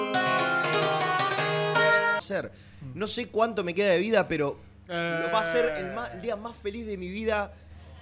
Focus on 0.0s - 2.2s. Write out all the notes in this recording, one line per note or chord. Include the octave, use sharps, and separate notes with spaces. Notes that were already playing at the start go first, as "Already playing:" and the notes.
Already playing: G#3 C4
F#4
E3
F4
D#3 F4
G#4
G4
B3 F#4
G4
G4
D#3 G#4
G#3 A#4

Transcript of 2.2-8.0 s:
ser. Mm. No sé cuánto me queda de vida, pero Eh. lo va a ser el, ma- el día más feliz de mi vida.